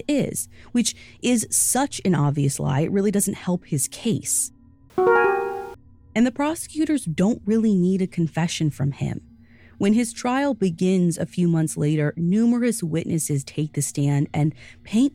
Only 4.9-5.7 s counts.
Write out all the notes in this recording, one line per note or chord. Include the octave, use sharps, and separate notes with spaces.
F#4
A#4
G#5
G4